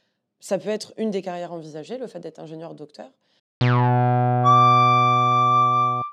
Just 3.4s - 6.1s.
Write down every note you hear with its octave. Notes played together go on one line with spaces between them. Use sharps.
B2
D6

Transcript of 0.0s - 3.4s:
Ça peut être une des carrières envisagées, le fait d'être ingénieur-docteur.